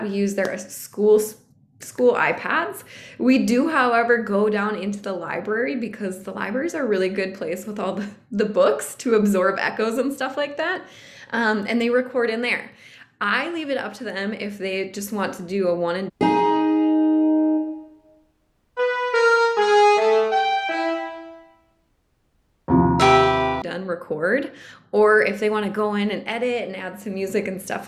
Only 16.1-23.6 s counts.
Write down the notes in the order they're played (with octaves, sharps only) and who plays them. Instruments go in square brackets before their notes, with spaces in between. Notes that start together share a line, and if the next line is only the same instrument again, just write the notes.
[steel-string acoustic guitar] D#4 G#4
[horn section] B4
A#4
G#4
A3
G5
E4
[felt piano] D#2 C3 F3
[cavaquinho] G4 B4 E5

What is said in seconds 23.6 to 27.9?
done record or if they want to go in and edit and add some music and stuff